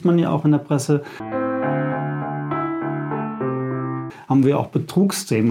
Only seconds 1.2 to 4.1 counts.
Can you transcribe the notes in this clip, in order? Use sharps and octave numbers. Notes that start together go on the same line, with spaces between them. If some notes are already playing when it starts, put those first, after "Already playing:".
Already playing: A2
C4
D2
D2
D2
E4
D2
A3
C3
E4